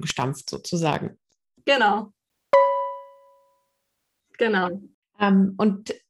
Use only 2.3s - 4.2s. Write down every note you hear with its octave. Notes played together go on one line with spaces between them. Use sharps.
C#5 B5